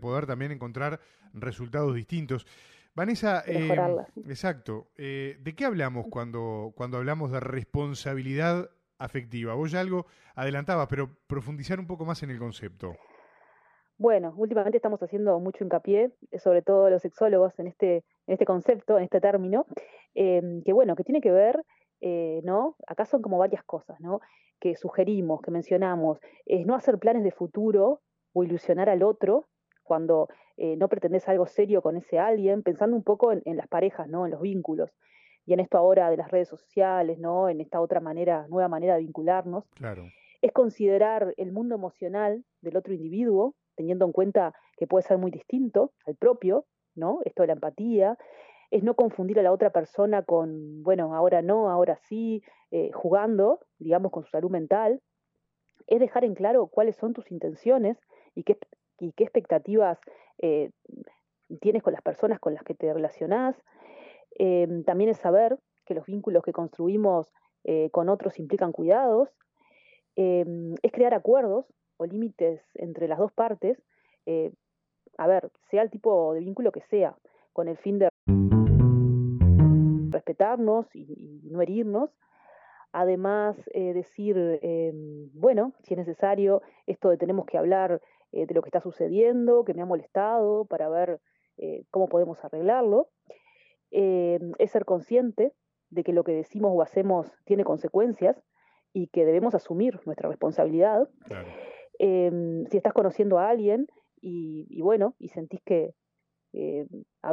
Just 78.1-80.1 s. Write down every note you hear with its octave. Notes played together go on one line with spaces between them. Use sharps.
G2
A2
G1
B2
F2
D#3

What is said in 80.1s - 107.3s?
respetarnos y, no herirnos. Además, decir, bueno, si es necesario, esto de tenemos que hablar eh, de lo que está sucediendo, que me ha molestado, para ver eh, cómo podemos arreglarlo. Eh, es ser consciente de que lo que decimos o hacemos tiene consecuencias y que debemos asumir nuestra responsabilidad. si estás conociendo a alguien y, bueno, y sentís que, a